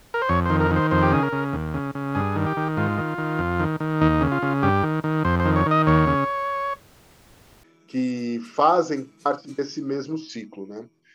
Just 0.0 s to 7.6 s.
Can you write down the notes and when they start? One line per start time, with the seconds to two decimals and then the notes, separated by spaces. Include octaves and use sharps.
0.14 A#4
0.22 C5
0.29 F2 C#5
0.45 D#3 C5
0.60 A#4
0.71 D#3 C5
0.91 F2 C5
1.03 G4
1.12 C#3 G#4
1.23 A#4
1.32 C#3
1.53 D#2
1.74 C#3
1.95 C#3
2.15 G2 G#4
2.36 D#3
2.46 G4
2.57 D#3
2.77 G#2 F4
2.98 D#3
3.18 D#3
3.39 F2
3.59 D#3
3.80 D#3
4.01 D#2 D#4
4.21 C#3
4.32 F4
4.42 C#3
4.63 G2 G4
4.83 D#3
5.04 D#3
5.25 F2 C5
5.40 C5
5.45 D#3
5.56 C#5
5.66 D#3
5.71 D#5
5.87 D#2 C#5
6.07 C#3